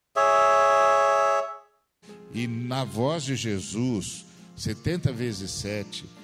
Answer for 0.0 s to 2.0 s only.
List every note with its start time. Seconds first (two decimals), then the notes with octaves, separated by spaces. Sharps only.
0.16 G#4 C#5 E5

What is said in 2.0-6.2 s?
E na voz de Jesus, 70 vezes 7